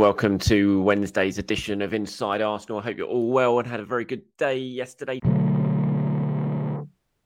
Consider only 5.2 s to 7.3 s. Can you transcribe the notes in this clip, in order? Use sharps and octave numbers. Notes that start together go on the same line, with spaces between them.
B2 D3 F#3 A3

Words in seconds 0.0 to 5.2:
Welcome to Wednesday's edition of Inside Arsenal. I hope you're all well and had a very good day yesterday.